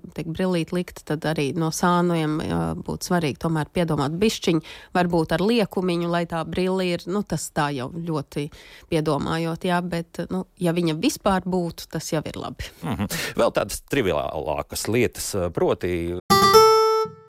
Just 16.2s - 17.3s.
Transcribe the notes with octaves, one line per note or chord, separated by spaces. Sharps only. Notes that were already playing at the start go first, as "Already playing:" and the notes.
G4
G4
A4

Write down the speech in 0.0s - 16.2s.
tiek brillīt likt, tad arī no sāniem jā, būtu svarīgi tomēr piedomāt bišķiņu, varbūt ar liekumiņu, lai tā brilla ir, nu, tas tā jau ļoti piedomājot, jā, bet, nu, ja viņa vispār būtu, tas jau ir labi. Mhm. Vēl tādas triviālākas lietas, eh, proti,